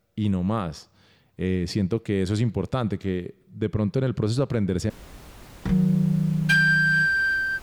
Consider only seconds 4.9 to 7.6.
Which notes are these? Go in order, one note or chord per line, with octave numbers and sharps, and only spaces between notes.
D#3 F#3
G6